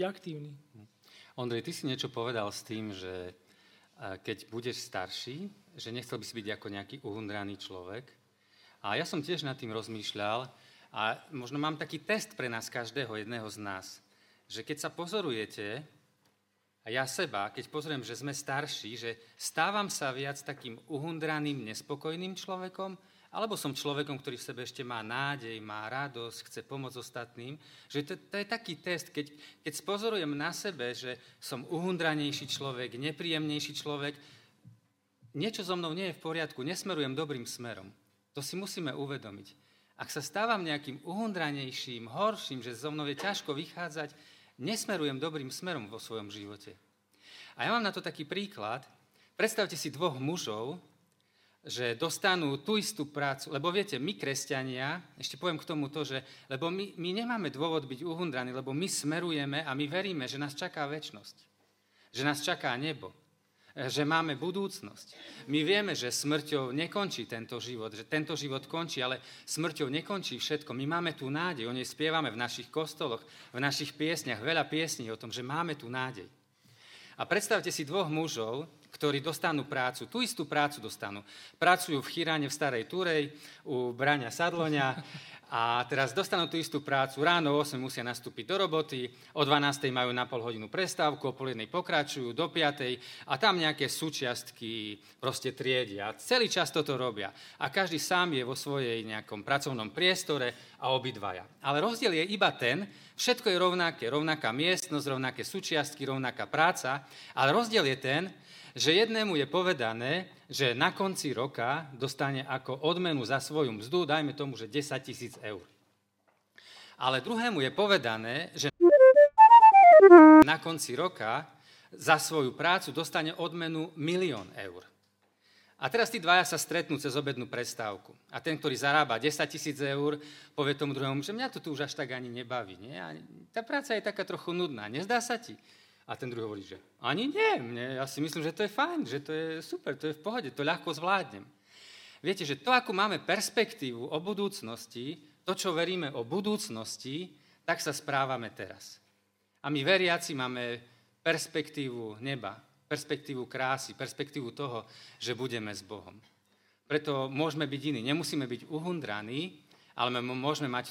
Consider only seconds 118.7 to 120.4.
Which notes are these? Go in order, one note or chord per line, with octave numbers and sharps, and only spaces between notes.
F4
D5
C5
D5
A5
A#5
A5
G5
F5
D#5
G4
F4
D#4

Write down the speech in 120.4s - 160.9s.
na konci roka za svoju prácu dostane odmenu milión eur. A teraz tí dvaja sa stretnú cez obednú prestávku. A ten, ktorý zarába 10 tisíc eur, povie tomu druhému, že mňa to tu už až tak ani nebaví. Nie? A tá práca je taká trochu nudná. Nezdá sa ti? A ten druhý hovorí, že ani nie, mne, ja si myslím, že to je fajn, že to je super, to je v pohode, to ľahko zvládnem. Viete, že to, ako máme perspektívu o budúcnosti, to, čo veríme o budúcnosti, tak sa správame teraz. A my veriaci máme perspektívu neba, perspektívu krásy, perspektívu toho, že budeme s Bohom. Preto môžeme byť iní. Nemusíme byť uhundraní, ale môžeme mať